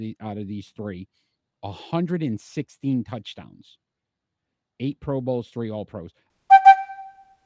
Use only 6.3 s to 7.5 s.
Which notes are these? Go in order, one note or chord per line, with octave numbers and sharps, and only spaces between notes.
G5
G5